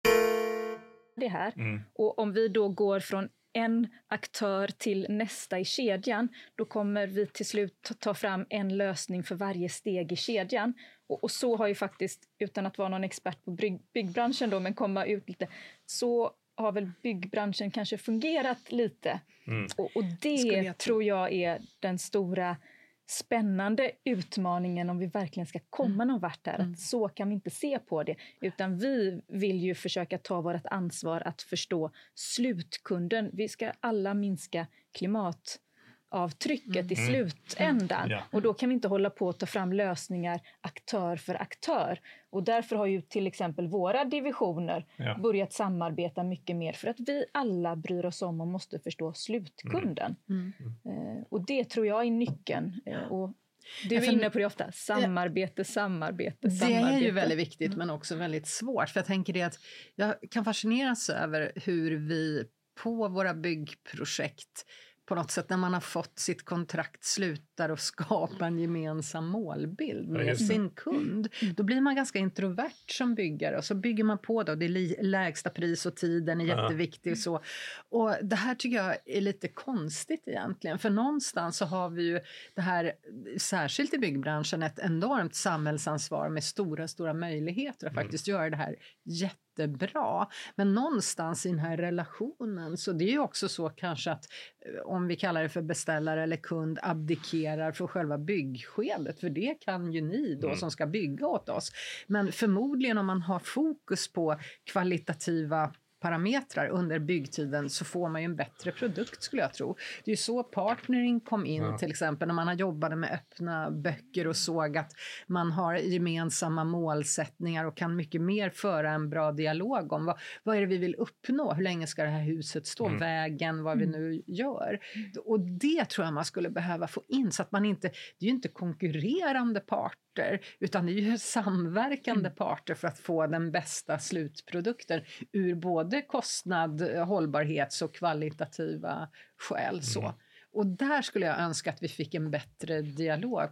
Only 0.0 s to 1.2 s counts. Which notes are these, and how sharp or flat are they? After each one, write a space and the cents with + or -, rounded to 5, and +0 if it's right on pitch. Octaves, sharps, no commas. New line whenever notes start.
A3 +0 F4 +0 A#4 +20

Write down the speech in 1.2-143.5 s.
det här. Och om vi då går från en aktör till nästa i kedjan, då kommer vi till slut ta- ta fram en lösning för varje steg i kedjan. Och, och så har ju faktiskt, utan att vara någon expert på bygg, byggbranschen då, men komma ut lite, så har väl byggbranschen kanske fungerat lite. Och, och Skulle det jag tro. tror jag är den stora spännande utmaningen om vi verkligen ska komma någon vart här. Att så kan vi inte se på det. Utan vi vill ju försöka ta vårt ansvar att förstå slutkunden. Vi ska alla minska klimatavtrycket i slutändan. Ja. Och då kan vi inte hålla på att ta fram lösningar aktör för aktör. Och därför har ju till exempel våra divisioner Ja. börjat samarbeta mycket mer för att vi alla bryr oss om och måste förstå slutkunden. Eh, och det tror jag är nyckeln. Eh, och du är inne på det ofta. Samarbete, samarbete, Det samarbete. är ju väldigt viktigt men också väldigt svårt. För jag tänker det att jag kan fascineras över hur vi på våra byggprojekt på något sätt när man har fått sitt kontrakt slutar och skapa en gemensam målbild Ja, med det. sin kund. Då blir man ganska introvert som byggare och så bygger man på och det är lägsta pris och tiden är Ja. jätteviktig och så. Och det här tycker jag är lite konstigt egentligen för någonstans så har vi ju det här, särskilt i byggbranschen, ett enormt samhällsansvar med stora, stora möjligheter att faktiskt göra det här jättebra. Men någonstans i den här relationen, så det är ju också så kanske att eh, om vi kallar det för beställare eller kund abdikerar för själva byggskedet, för det kan ju ni då som ska bygga åt oss. Men förmodligen om man har fokus på kvalitativa parametrar under byggtiden så får man ju en bättre produkt skulle jag tro. Det är ju så partnering kom in till exempel när man har jobbat med öppna böcker och såg att man har gemensamma målsättningar och kan mycket mer föra en bra dialog om vad, vad är det vi vill uppnå, hur länge ska det här huset stå, vägen, vad vi nu gör. Och det tror jag man skulle behöva få in så att man inte, det är ju inte konkurrerande parter utan det är ju samverkande parter för att få den bästa slutprodukten ur både kostnad, hållbarhets och kvalitativa skäl. Så. Och där skulle jag önska att vi fick en bättre dialog,